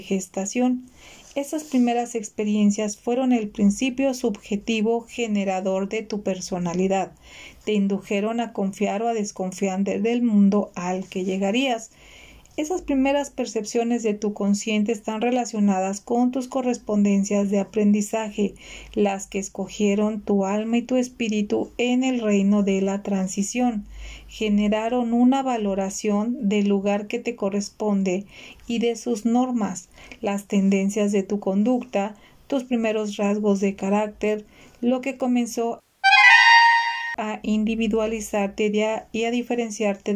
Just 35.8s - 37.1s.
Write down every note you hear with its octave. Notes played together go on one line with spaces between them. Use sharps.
G5
G#5
C6
B5
A#5